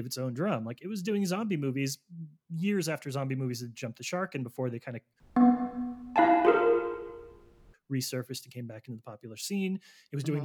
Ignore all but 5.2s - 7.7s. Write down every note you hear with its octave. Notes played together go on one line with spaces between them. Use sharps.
B3
E4 F5 G#5 A5
F4 G#4 A#4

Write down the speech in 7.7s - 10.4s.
resurfaced and came back into the popular scene. It was doing Mhm.